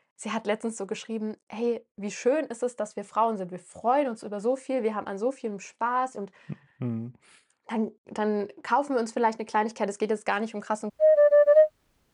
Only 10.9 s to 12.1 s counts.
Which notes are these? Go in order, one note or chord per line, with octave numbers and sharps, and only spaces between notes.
D#5
D5
D5
D5
D#5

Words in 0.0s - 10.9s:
sie hat letztens so geschrieben, hey, wie schön ist es, dass wir Frauen sind. Wir freuen uns über so viel, wir haben an so vielem Spaß und Mhm. Dann, dann kaufen wir uns vielleicht eine Kleinigkeit, es geht jetzt gar nicht um krassen